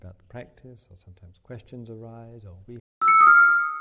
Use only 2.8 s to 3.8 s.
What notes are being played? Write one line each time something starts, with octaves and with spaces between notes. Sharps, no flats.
E6
C#7
E6
D#6
F6